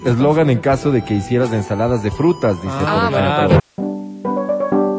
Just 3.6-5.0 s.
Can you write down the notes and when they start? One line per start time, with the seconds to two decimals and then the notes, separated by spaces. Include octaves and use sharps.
3.78 G3 B3 D4
4.24 G3 B3 D4 B4
4.37 C#5
4.49 D5
4.60 C#5
4.72 G3 B3 D4 G4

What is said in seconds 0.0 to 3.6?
eslogan en caso de que hicieras ensaladas de frutas, dice. por Ah, ejemplo.